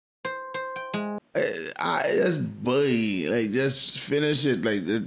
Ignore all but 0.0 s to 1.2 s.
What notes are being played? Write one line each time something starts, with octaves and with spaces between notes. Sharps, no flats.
C5
C5
G5
G#3